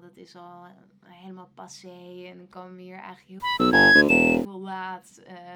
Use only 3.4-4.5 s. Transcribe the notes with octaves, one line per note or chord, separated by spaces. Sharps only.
B5
B1 E6
G1 G#6
D2
E1 E7